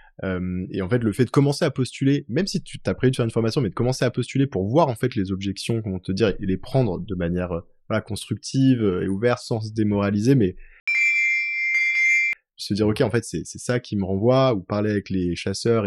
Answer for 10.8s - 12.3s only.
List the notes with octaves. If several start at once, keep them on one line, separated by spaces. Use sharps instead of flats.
D7
C7
C7
D7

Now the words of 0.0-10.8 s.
et en fait, le fait de commencer à postuler, même si tu t'as prévu de faire une formation, mais de commencer à postuler pour voir en fait les objections qu'on te dire et les prendre de manière constructive et ouverte sans se démoraliser, mais